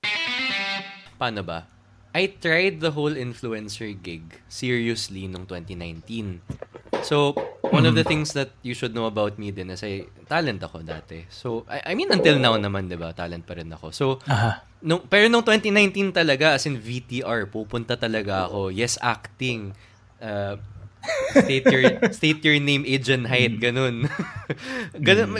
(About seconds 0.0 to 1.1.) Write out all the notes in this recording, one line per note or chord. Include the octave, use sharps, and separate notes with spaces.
G#3
E4
B3
C4
G3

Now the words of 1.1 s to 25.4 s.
paano ba? I tried the whole influencer gig seriously nung 2019. So, one of the things that you should know about me din is I, talent ako dati. So, I, I mean, until now naman, di ba? Talent pa rin ako. So, Aha. nung, pero nung 2019 talaga, as in VTR, pupunta talaga ako. Yes, acting. Uh, state your state your name, age and height, ganun. ganun